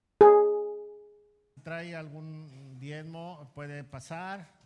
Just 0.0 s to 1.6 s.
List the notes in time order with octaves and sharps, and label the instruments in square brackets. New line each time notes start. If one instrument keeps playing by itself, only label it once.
[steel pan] G#4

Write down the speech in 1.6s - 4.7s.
trae algún diezmo, puede pasar.